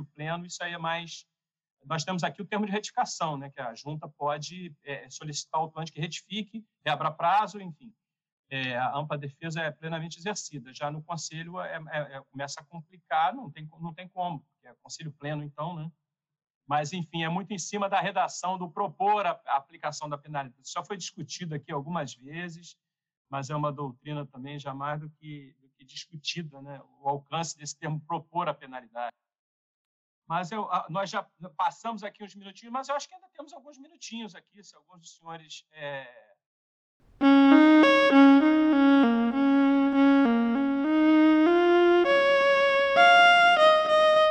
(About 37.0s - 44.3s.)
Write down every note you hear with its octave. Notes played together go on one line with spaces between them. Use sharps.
C#4
D#4
C#5
C#4
D#4
C#4
A#3
C#4
C#4
A#3
C#4
D#4
F4
C#5
F5
D#5
D#5